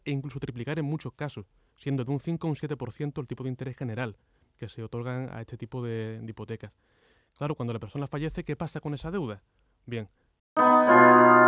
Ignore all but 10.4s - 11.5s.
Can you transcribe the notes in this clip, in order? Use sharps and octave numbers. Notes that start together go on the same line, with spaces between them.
B3 D#4
B2 F4 C#5 B5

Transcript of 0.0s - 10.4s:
e incluso triplicar en muchos casos, siendo de un 5 a un 7% el tipo de interés general que se otorgan a este tipo de, hipotecas. Claro, cuando la persona fallece, ¿qué pasa con esa deuda? Bien,